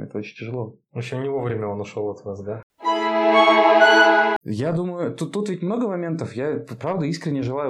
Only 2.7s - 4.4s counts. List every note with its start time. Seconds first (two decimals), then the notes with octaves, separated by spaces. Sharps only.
2.84 A3 E4 G#4 B5
3.33 C#6
3.82 F#6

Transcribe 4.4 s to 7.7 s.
Я думаю, тут, тут ведь много моментов. Я, правда, искренне желаю.